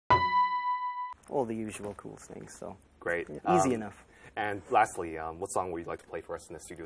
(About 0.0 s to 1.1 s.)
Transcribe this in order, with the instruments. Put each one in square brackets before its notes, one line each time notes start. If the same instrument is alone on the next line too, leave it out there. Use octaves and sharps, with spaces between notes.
[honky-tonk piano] B5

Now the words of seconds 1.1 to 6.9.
all the usual cool things. So Great. Yeah, easy Um, enough. And lastly, um, what song would you like to play for us in the studio